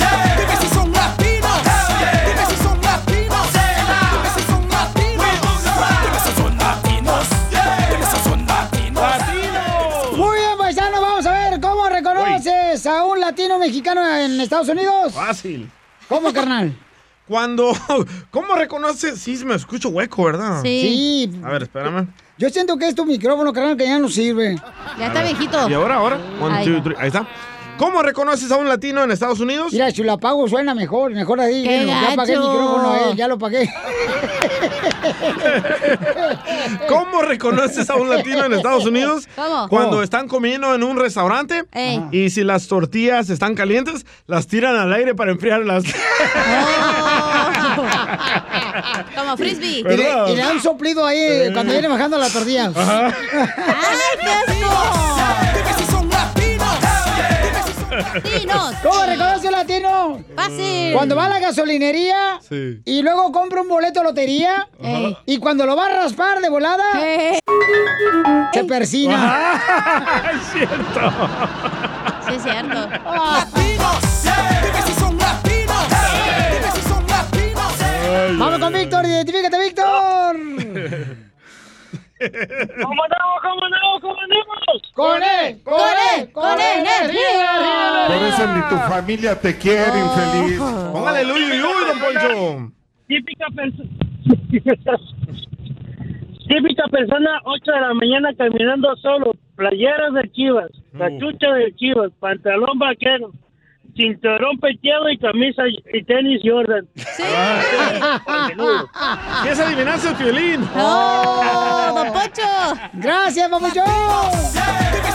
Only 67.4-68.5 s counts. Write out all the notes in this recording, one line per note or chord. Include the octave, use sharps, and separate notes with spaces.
G#4 C#6
B6
G#4
A6
G#6
G#4
E6
E4
D4 G#5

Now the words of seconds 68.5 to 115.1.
se persina. es cierto. Sí, es cierto. Dime si son latinos. Dime si son latinos. Vamos con Víctor, identifícate, Víctor. ¿Cómo no? ¿Cómo no? ¿Cómo no? ¡Con él! ¡Con él! ¡Con energía! Por eso ni tu familia te quiere, infeliz. Póngale el uy, uy, uy, don Poncho. Típica persona. Típica persona, 8 de la mañana caminando solo, playeras de chivas, cachucha de chivas, pantalón vaquero, cinturón peteado y camisa y tenis Jordan. ¿Qué es adivinarse el violín? ¡No, don Poncho! ¡Gracias, papuchón!